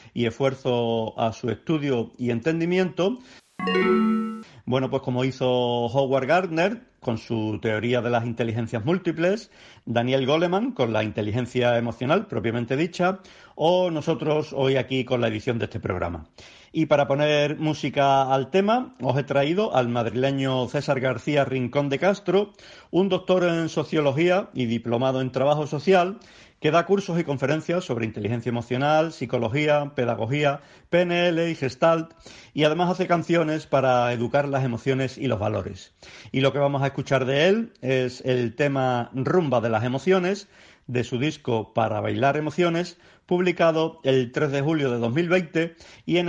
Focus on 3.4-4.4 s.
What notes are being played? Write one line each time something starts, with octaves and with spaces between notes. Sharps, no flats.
F#3
A#4
F#4
A3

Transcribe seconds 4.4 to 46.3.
Bueno, pues como hizo Howard Gardner con su teoría de las inteligencias múltiples, Daniel Goleman con la inteligencia emocional propiamente dicha, o nosotros hoy aquí con la edición de este programa. Y para poner música al tema, os he traído al madrileño César García Rincón de Castro, un doctor en sociología y diplomado en trabajo social, que da cursos y conferencias sobre inteligencia emocional, psicología, pedagogía, PNL y gestalt, y además hace canciones para educar las emociones y los valores. Y lo que vamos a escuchar de él es el tema Rumba de las emociones, de su disco Para bailar emociones, publicado el 3 de julio de 2020 y en